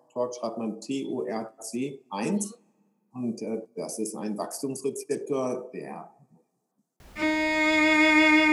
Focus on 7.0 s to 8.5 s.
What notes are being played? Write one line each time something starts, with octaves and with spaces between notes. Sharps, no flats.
D#4